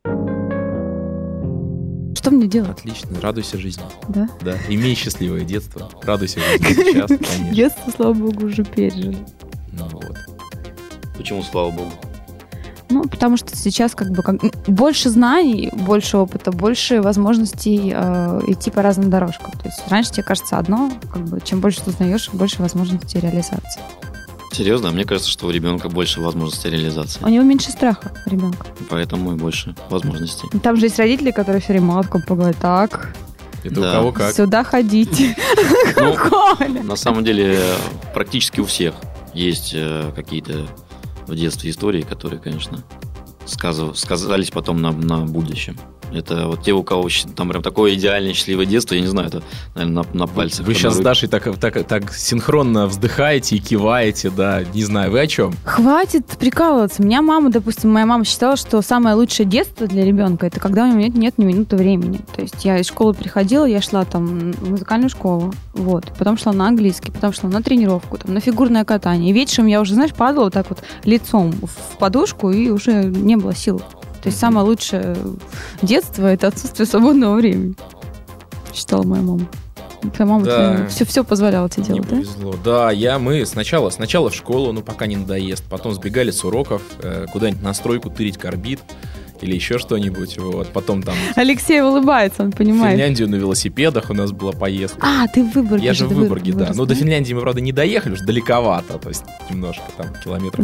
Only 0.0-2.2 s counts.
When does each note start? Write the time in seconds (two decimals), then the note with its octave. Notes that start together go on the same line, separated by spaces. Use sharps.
0.05 G#1 G2 F3 G#3 C#4 A#4
0.28 C5
0.51 C#5
0.72 E2 E3 G3
1.40 G1 F2 C3 F3